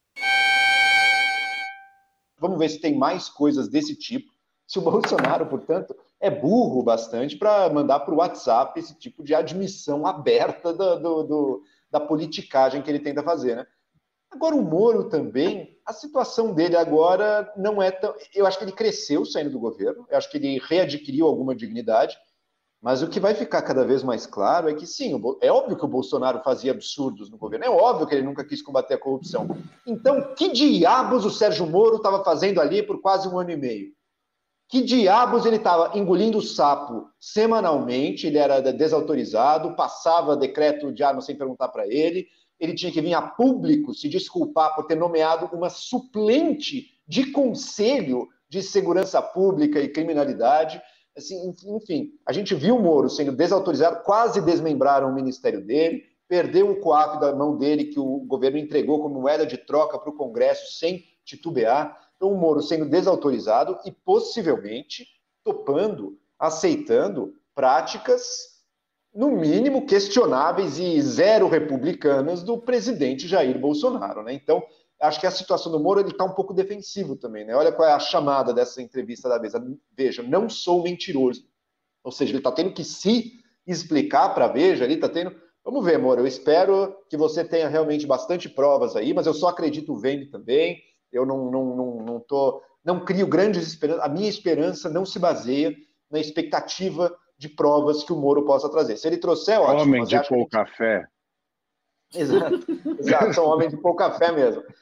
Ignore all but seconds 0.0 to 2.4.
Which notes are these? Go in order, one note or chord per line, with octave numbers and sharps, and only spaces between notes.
G5 C#7